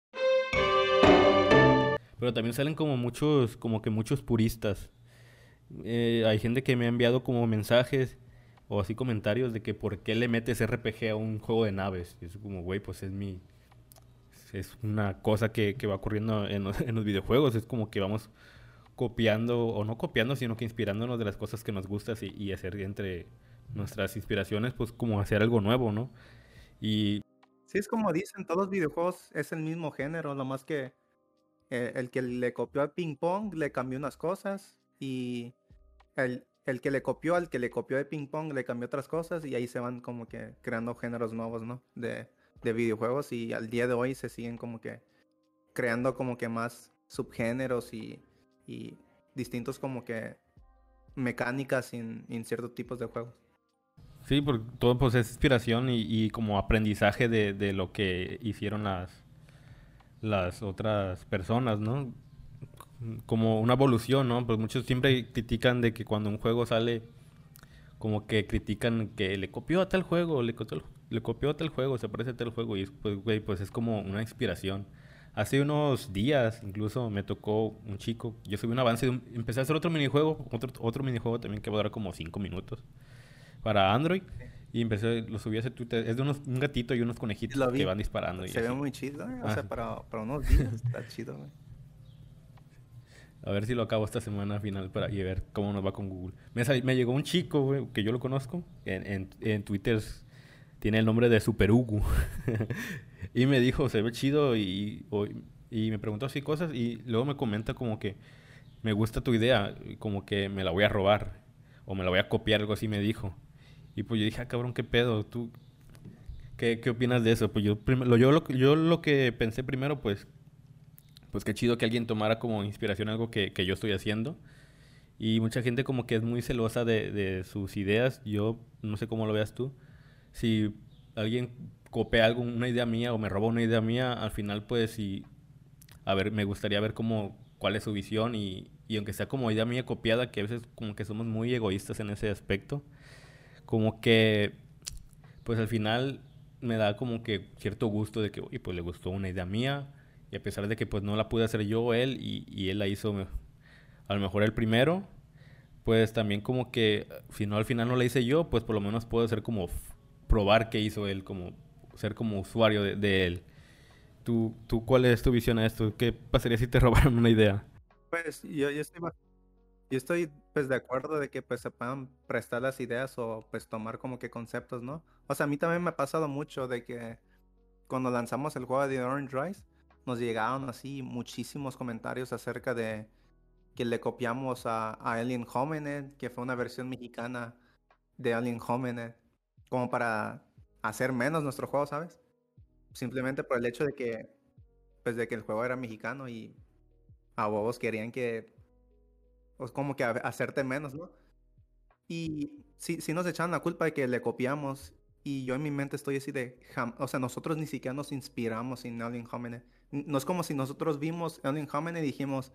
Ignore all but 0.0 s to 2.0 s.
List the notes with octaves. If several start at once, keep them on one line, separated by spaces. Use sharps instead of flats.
C5
G4 C5 D5 C#6
G2 G3 D4 F#4 D#5
C2 D4 A4 D5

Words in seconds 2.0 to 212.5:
Pero también salen como muchos, como que muchos puristas. Eh, hay gente que me ha enviado como mensajes o así comentarios de que por qué le metes RPG a un juego de naves. Y es como, güey, pues es mi... Es una cosa que, va ocurriendo en en los, videojuegos. Es como que vamos copiando, o no copiando, sino que inspirándonos de las cosas que nos gustan y, hacer entre nuestras inspiraciones, pues como hacer algo nuevo, ¿no? Y Sí, es como dicen, todos los videojuegos es el mismo género, lo más que eh, el que le copió al ping pong le cambió unas cosas y el, el, que le copió al que le copió de ping pong le cambió otras cosas y ahí se van como que creando géneros nuevos, ¿no? De, de videojuegos y al día de hoy se siguen como que creando como que más subgéneros y, y distintos como que mecánicas en, ciertos tipos de juegos. Sí, porque todo pues es inspiración y, como aprendizaje de, lo que hicieron las, las otras personas, ¿no? Como una evolución, ¿no? Pues muchos siempre critican de que cuando un juego sale, como que critican que le copió a tal juego, le le copió a tal juego, se parece a tal juego y pues, güey, pues es como una inspiración. Hace unos días incluso me tocó un chico, yo subí un avance, empecé a hacer otro minijuego, otro, otro minijuego también que va a durar como 5 minutos para Android. Y empecé, lo subí a ese Twitter. Es de unos, un gatito y unos conejitos que van disparando. Se ve muy chido, ¿eh? O sea, para, para, unos días está chido, güey. A ver si lo acabo esta semana final para y ver cómo nos va con Google. Me, me llegó un chico, güey, que yo lo conozco. En, en, en Twitter tiene el nombre de Super Hugo. y me dijo, se ve chido y, y me preguntó así cosas. Y luego me comenta como que me gusta tu idea, como que me la voy a robar. O me la voy a copiar, algo así me dijo. Y pues yo dije, ah, cabrón, qué pedo, tú, ¿qué, qué opinas de eso? Pues yo, lo, yo, lo, yo lo que pensé primero, pues, pues qué chido que alguien tomara como inspiración algo que, que yo estoy haciendo. Y mucha gente como que es muy celosa de, de, sus ideas. Yo no sé cómo lo veas tú. Si alguien copia algo, una idea mía o me roba una idea mía, al final pues sí, a ver, me gustaría ver cómo, cuál es su visión y, y aunque sea como idea mía copiada, que a veces como que somos muy egoístas en ese aspecto, como que, pues al final me da como que cierto gusto de que, oye, pues le gustó una idea mía, y a pesar de que pues no la pude hacer yo él, y, y él la hizo a lo mejor el primero, pues también como que, si no al final no la hice yo, pues por lo menos puedo ser como probar qué hizo él, como ser como usuario de, él. ¿Tú, ¿Tú cuál es tu visión a esto? ¿Qué pasaría si te robaran una idea? Pues yo, yo estoy yo estoy pues de acuerdo de que pues se puedan prestar las ideas o pues tomar como que conceptos, ¿no? O sea, a mí también me ha pasado mucho de que cuando lanzamos el juego de Orange Rise nos llegaron así muchísimos comentarios acerca de que le copiamos a, a Alien Hominid, que fue una versión mexicana de Alien Hominid, como para hacer menos nuestro juego, ¿sabes? Simplemente por el hecho de que, pues de que el juego era mexicano y a bobos querían que, pues como que hacerte menos, ¿no? Y sí, sí nos echaron la culpa de que le copiamos y yo en mi mente estoy así de, o sea, nosotros ni siquiera nos inspiramos en Alien Hominid. No es como si nosotros vimos Alien Hominid y dijimos,